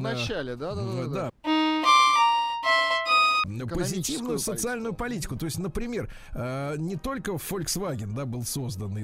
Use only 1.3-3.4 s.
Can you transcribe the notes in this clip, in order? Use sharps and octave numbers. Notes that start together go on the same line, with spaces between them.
D#4
C6 D6
A#5
E5 C6
D#6